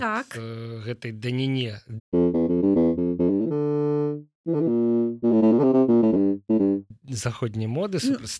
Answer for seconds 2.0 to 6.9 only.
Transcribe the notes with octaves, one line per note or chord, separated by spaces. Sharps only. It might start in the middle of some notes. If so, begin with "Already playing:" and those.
F2
E2
F2
G2
E2
F2
F2
G2
A2
E3
D3
E3
D3
E3
A#2
A#2
A2
A2
A#2
D3
C3
C3
A#2
A2
F2
G2
A2
G2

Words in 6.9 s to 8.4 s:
заходняй моды ну,